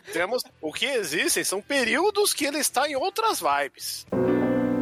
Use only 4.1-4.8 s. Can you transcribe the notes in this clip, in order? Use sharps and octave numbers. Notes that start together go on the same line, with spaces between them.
B1 B2 C4
B3 D4
C4
B3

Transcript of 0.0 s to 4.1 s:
Temos o que existem são períodos períodos que ele está em outras vibes.